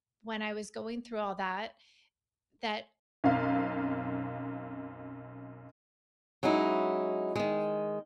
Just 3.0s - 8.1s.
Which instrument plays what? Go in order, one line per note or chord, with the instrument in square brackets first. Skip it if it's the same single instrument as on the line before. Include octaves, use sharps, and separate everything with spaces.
[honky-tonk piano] B1 F#2 C4 F5
[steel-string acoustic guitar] F#3 G#3 C#4 D#4 E4
D#3 G#3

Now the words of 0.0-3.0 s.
when I was going through all that, that